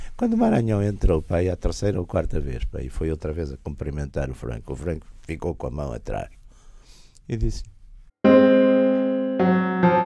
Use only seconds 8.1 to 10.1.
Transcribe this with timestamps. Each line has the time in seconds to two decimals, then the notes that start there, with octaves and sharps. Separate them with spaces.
8.24 G#3 C4
9.39 F#3
9.83 F3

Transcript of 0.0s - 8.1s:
Quando Maranhão entrou para aí a terceira ou quarta vez, para aí foi outra vez a cumprimentar o Franco. O Franco ficou com a mão atrás e disse: